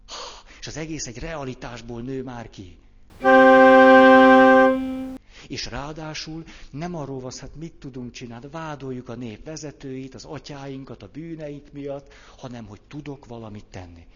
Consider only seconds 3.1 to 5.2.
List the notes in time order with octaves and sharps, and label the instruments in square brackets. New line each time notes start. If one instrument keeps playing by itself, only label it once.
[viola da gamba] C4 [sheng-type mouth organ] G4 [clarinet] C5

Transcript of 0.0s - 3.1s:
És az egész egy realitásból nő már ki.